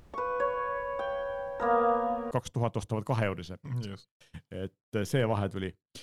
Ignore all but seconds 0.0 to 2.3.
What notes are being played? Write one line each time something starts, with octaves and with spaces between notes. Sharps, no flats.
B4 C#6
C#5
G5
A#3 B3 A#4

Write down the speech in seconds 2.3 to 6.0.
kaks tuhat ostavad kahe eurise. et see vahe tuli